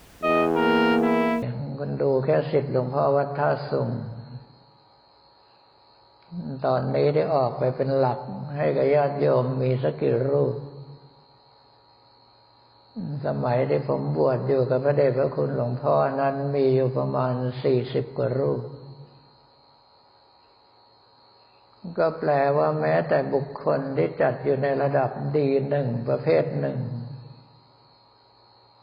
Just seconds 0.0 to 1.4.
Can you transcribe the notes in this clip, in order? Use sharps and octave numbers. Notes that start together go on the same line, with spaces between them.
E2 D#5
A#3 A#4
E4